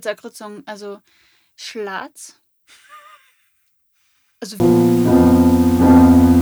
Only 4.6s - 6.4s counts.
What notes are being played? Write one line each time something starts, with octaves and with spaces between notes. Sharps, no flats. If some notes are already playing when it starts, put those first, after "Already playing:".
Already playing: A#2 F3 B3
F2 F3 B3 D#4
F2 F3 B3 D#4